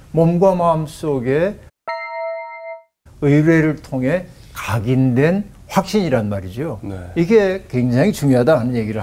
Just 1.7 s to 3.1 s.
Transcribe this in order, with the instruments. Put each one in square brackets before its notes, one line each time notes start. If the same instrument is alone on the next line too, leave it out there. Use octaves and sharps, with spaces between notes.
[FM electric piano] E5 A#5 C7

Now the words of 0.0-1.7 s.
몸과 마음 속에